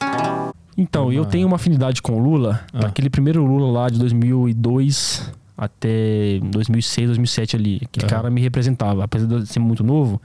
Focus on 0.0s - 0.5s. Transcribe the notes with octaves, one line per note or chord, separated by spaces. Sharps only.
C#4
G3
B2
E3
G3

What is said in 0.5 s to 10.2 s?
Então, uma... eu tenho uma afinidade com o Lula, ah. aquele primeiro Lula lá de 2002 até 2006, 2007 ali. Aquele cara me representava, apesar de ser muito novo.